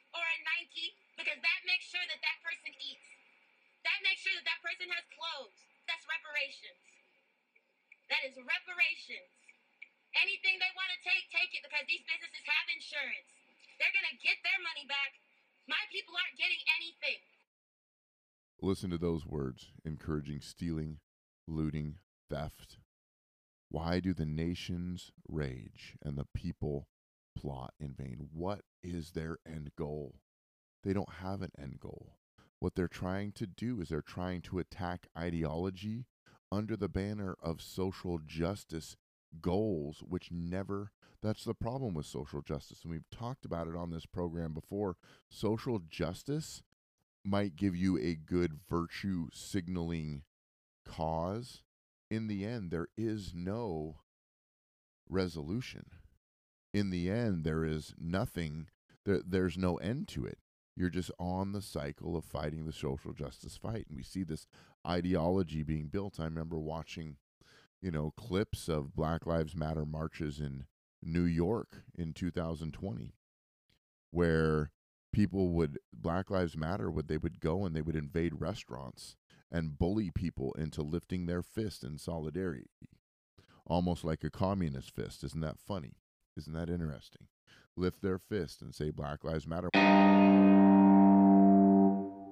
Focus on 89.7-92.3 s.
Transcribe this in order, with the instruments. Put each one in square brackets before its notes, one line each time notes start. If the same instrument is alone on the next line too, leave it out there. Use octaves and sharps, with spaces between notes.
[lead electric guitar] G2 D#4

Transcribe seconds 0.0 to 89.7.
or a Nike because that makes sure that that person eats. That makes sure that that person has clothes. That's reparations. That is reparations. Anything they want to take, take it because these businesses have insurance. They're going to get their money back. My people aren't getting anything. Listen to those words encouraging stealing, looting, theft. Why do the nations rage and the people plot in vain? What is their end goal? They don't have an end goal. What they're trying to do is they're trying to attack ideology under the banner of social justice goals, which never, that's the problem with social justice. And we've talked about it on this program before. Social justice might give you a good virtue signaling cause. In the end, there is no resolution. In the end, there is nothing, there, there's no end to it. You're just on the cycle of fighting the social justice fight. And we see this ideology being built. I remember watching, you know, clips of Black Lives Matter marches in New York in 2020, where people would Black Lives Matter would they would go and they would invade restaurants and bully people into lifting their fist in solidarity. Almost like a communist fist. Isn't that funny? Isn't that interesting? Lift their fist and say Black Lives Matter.